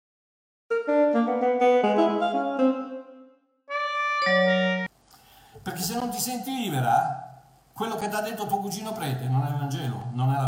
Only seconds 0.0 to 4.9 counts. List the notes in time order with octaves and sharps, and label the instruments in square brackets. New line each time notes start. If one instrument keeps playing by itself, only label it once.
[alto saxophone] A#4
D4
A#3
B3
B3
B3
G#3
E4
G#3
F5
C#4
C4
[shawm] D5
[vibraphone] F#3 C#5
[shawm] A#4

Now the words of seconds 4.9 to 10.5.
Perché se non ti senti libera, quello che ti ha detto tuo cugino prete non è il Vangelo, non è la